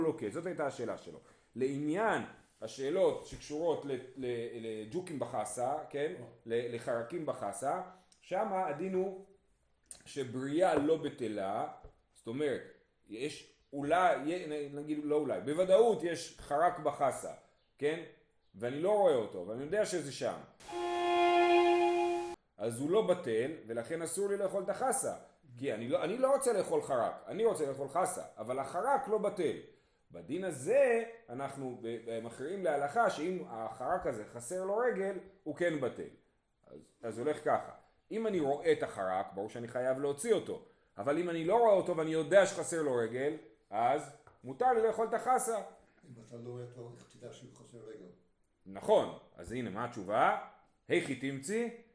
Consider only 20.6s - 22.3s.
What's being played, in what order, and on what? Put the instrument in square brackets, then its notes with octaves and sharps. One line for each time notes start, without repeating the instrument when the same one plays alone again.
[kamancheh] F4 G#5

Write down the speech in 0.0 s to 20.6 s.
לוקה, זאת הייתה השאלה שלו. לעניין השאלות שקשורות לג'וקים בחסה, כן, לחרקים בחסה, שם הדין הוא שבריאה לא בטלה, זאת אומרת, יש אולי, נגיד לא אולי, בוודאות יש חרק בחסה, כן? ואני לא רואה אותו, ואני יודע שזה שם,